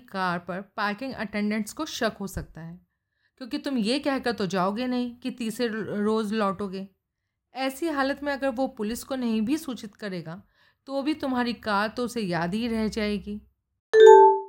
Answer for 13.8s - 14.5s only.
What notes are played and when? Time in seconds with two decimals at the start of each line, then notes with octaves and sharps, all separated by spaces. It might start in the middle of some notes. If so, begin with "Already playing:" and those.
13.94 A4
14.00 G4
14.06 A5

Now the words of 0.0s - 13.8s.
कार पर पार्किंग अटेंडेंट्स को शक हो सकता है, क्योंकि तुम ये कहकर तो जाओगे नहीं कि तीसरे रोज़ लौटोगे। ऐसी हालत में अगर वो पुलिस को नहीं भी सूचित करेगा तो भी तुम्हारी कार तो उसे याद ही रह जाएगी।